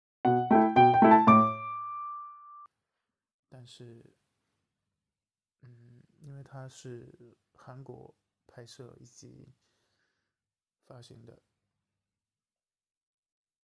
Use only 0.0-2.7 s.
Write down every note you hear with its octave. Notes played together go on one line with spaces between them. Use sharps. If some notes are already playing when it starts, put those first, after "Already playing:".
B2 F#5
A3 E4 G5
B2 G5
G5
A3 E4
A5
A2 D6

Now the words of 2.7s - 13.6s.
但是，嗯，因为它是韩国拍摄以及发行的，